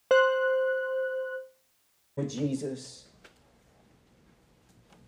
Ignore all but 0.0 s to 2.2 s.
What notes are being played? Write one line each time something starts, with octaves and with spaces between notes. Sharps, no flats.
C5 F#6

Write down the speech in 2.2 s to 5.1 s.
with Jesus.